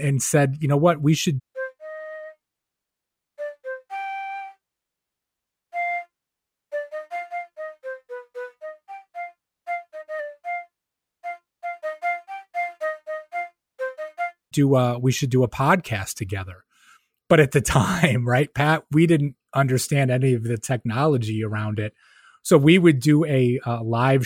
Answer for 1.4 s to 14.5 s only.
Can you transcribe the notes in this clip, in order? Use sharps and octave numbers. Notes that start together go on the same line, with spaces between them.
C5
D#5
D5
C5
G5
F5
D5
D#5
F5
F5
D#5
C5
B4
B4
D#5
G5
F5
F5
D#5
D#5
D5
F5
F5
F5
D#5
F5
G5
F5
D#5
D#5
F5
C5
D#5
F5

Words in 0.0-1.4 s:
and said, you know what, we should